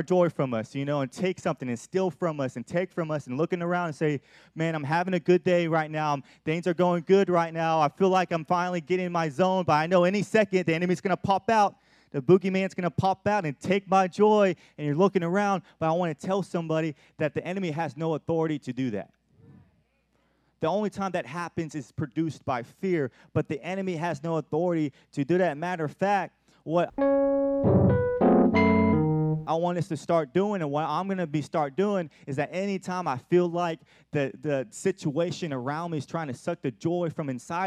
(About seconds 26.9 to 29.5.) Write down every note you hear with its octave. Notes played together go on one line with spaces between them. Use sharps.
C#4 C#5
F2 G#2 C3 F#3 G3
B4
F#3 A3 B3 C4 F4 G#4
F#2 A3 B5 C7
D#3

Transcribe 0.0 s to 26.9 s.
joy from us, you know, and take something and steal from us and take from us and looking around and say, man, I'm having a good day right now. Things are going good right now. I feel like I'm finally getting in my zone, but I know any second the enemy's going to pop out the boogeyman's going to pop out and take my joy, and you're looking around. But I want to tell somebody that the enemy has no authority to do that. The only time that happens is produced by fear, but the enemy has no authority to do that. Matter of fact, what